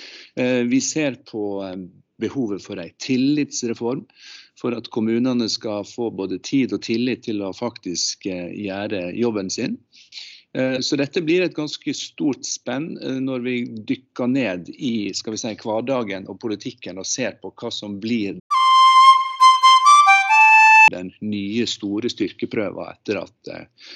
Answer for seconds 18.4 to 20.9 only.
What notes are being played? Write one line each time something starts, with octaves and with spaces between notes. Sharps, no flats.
D6
C6
C6
C6
D6
G5
A5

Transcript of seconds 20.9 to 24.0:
den nye store styrkeprøven etter at